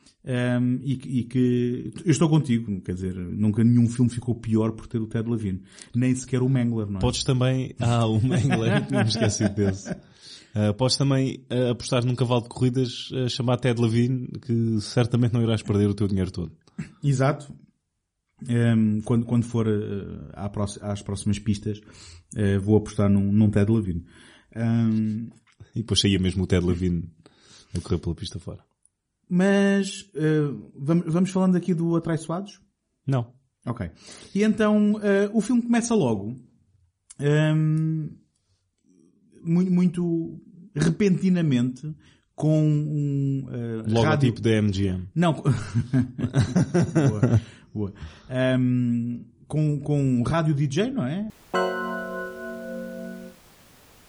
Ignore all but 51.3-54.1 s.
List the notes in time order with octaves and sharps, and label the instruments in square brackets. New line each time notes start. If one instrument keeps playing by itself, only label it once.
[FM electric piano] F#3 A#3 C5 E5 F#6